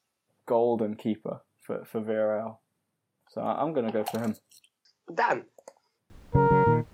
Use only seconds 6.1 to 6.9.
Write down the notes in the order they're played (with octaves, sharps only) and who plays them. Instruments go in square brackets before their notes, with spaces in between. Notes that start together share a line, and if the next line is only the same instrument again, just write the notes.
[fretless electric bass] C#3 F#3 [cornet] A#4
[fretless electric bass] C#3 F#3
A#2 D#3